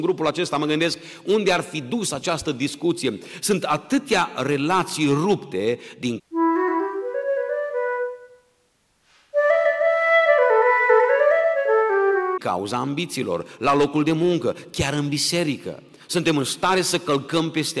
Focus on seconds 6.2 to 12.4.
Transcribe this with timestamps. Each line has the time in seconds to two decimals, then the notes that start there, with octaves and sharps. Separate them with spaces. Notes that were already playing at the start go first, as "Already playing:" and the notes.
6.32 E4
6.56 F#4
6.68 E4
6.79 G4
7.02 B4
7.14 C#5
7.26 C#5
7.37 B4
7.49 D5
7.72 B4
9.34 D5
9.50 E5
9.66 D5
9.81 E5
10.27 D5
10.38 B4
10.50 A4
10.62 B4
10.89 A4
11.00 B4
11.09 C#5
11.19 D5
11.31 E5
11.43 E5
11.55 C#5
11.67 A4
11.89 G4
12.13 F#4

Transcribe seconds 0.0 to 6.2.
grupul acesta, mă gândesc unde ar fi dus această discuție. Sunt atâtea relații rupte din